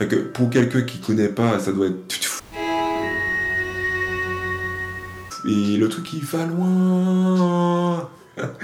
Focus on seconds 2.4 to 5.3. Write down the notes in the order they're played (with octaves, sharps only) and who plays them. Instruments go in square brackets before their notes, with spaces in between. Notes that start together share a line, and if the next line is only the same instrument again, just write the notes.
[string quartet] E4 G#4 E5
[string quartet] F#2 F#4 [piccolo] A#6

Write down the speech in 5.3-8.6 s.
et le truc il va loin.